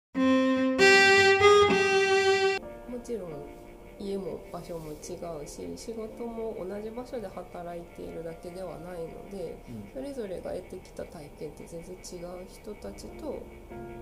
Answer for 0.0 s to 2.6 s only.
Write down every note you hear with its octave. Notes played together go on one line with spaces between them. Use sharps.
C4
G4
G#4
G4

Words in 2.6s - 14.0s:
ちろん家も場所も違うし仕事も同じ場所で働いているだけではないのでそれぞれが得てきた体験って全然違う人たちと